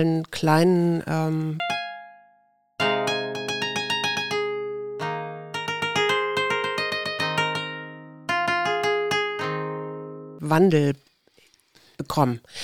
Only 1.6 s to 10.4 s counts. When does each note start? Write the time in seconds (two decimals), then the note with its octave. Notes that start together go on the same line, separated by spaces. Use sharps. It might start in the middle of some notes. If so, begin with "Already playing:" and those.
Already playing: F5
1.70 G#5
2.80 C3 G#3 D#4 F5
3.07 G#5
3.35 G#5
3.48 G#5
3.62 A#5
3.76 G#5
3.90 A#5
4.04 G#5
4.17 G#5
4.31 G#4
4.99 D#3 A#3 D#4
5.54 A#4
5.68 A#4
5.82 A#4
5.96 G#4
6.09 C5
6.37 C5
6.50 A#4
6.64 C5
6.78 D#5
6.92 D#5
7.05 D#5
7.19 D#3 C4 D#4 D#5
7.38 A#4
7.55 A#4
8.29 F4
8.48 F4
8.65 G#4
8.83 G#4
9.11 G#4
9.39 D#3 C4 D#4